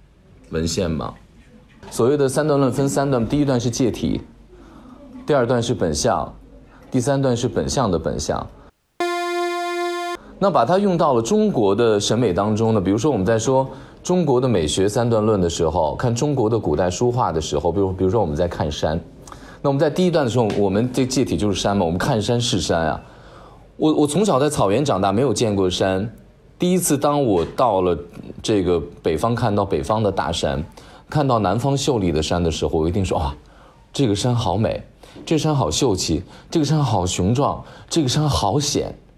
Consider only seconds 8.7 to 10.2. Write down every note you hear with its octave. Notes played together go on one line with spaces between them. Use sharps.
F4